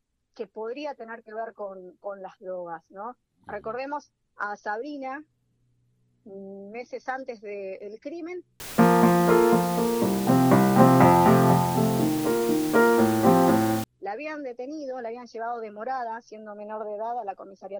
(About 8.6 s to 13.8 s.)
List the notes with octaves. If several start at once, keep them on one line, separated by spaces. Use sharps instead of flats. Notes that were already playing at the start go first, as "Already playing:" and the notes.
F3 A#3
F3
A#3 F4 A4
F3
A#3 F4 A4
C2
C3 F3 C4
C2
C3 F3 C4
F2
C3 F3 A3
F2
C3 F3 A3
D#3
A#3 F4 A#4
D#3
A#3 F4 A#4
A2
F3 C4 G4
A2